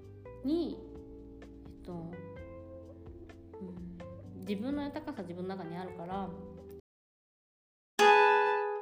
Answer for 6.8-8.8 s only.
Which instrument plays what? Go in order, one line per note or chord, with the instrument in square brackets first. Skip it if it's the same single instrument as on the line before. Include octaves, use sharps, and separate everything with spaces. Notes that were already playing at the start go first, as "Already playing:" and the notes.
[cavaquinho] G#4 [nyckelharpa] B4 A5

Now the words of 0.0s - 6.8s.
にえっと、うん、自分の豊かさ自分の中にあるから